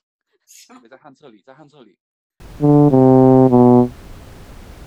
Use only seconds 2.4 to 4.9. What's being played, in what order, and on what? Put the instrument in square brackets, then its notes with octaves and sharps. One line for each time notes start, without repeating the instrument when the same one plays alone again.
[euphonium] D3
C3
B2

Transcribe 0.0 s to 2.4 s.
对，在旱厕里，在旱厕里。